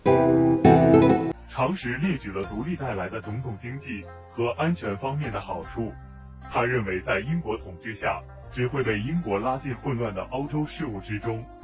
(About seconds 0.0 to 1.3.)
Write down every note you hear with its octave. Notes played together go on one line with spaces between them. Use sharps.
E2 C3 E3 G4 B4
E2 C3 E3 F#4 A4
A4
B4
F#4 A4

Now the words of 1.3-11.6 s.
常识列举了独立带来的种种经济和安全方面的好处。他认为，在英国统治下，只会被英国拉进混乱的欧洲事务之中。